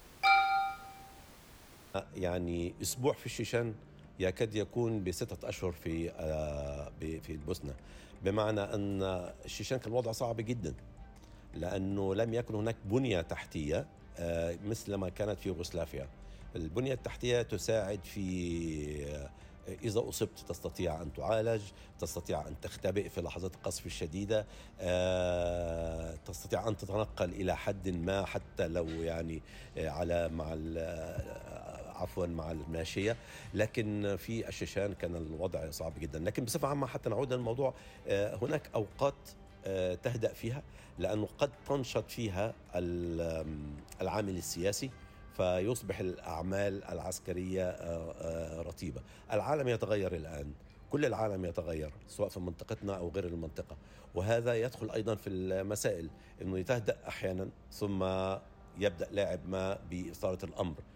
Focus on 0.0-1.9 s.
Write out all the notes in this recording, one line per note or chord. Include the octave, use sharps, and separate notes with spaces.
G5 D#6 F6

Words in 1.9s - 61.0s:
يعني أسبوع في الشيشان يكاد يكون بستة أشهر في في البوسنة. بمعنى أن الشيشان كان الوضع صعب جدا. لأنه لم يكن هناك بنية تحتية آه، مثل ما كانت في يوغوسلافيا. البنية التحتية تساعد في آه، إذا أصبت تستطيع أن تعالج تستطيع أن تختبئ في لحظات القصف الشديدة آه، تستطيع أن تتنقل إلى حد ما حتى لو يعني على مع عفوا مع الماشية. لكن في الشيشان كان الوضع صعب جدا. لكن بصفة عامة حتى نعود للموضوع هناك أوقات تهدأ فيها لأنه قد تنشط فيها العامل السياسي فيصبح الأعمال العسكرية آه، آه، رتيبة العالم يتغير الآن. كل العالم يتغير سواء في منطقتنا أو غير المنطقة. وهذا يدخل أيضا في المسائل إنه تهدأ أحيانا ثم يبدأ لاعب ما بإثارة الأمر.